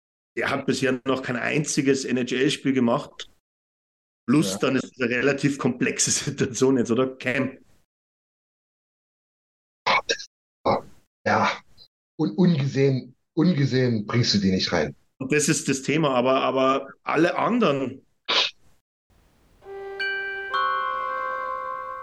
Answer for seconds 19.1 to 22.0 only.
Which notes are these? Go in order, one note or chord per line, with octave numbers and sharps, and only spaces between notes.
G4
G6 D7 F#7
C5 C#6 E6 F#6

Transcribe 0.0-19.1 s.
er hat bisher noch kein einziges NHL-Spiel gemacht. Plus, ja. dann ist es eine relativ komplexe Situation jetzt, oder? Cam. ja, un ungesehen, ungesehen bringst du die nicht rein. Das ist das Thema, aber, aber alle anderen,